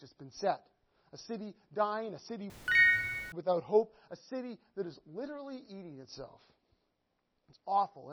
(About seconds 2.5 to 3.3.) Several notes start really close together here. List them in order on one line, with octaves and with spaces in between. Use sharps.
F#6 A#6 C#7